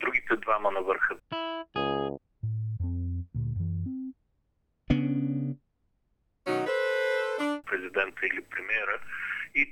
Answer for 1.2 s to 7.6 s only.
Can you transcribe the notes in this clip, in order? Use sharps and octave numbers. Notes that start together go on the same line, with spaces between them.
E4
C#2 G#4
A2
F2 C4
D2 A#2
F#2 E3
C4
C#3 B3 C#4 D4
B2 D#3 F#3 C#4 D#4 F#4
A4 B4 C5
D4